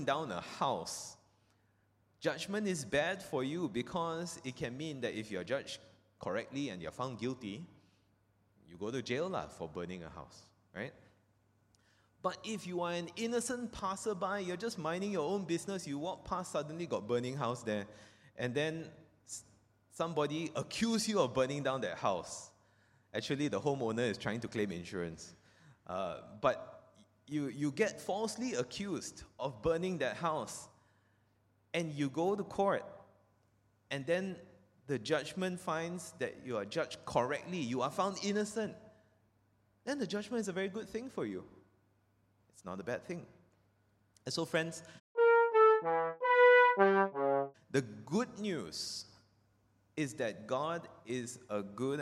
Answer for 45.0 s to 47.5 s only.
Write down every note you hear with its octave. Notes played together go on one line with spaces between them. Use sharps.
A#4
A4
E3
B4
G3
C#3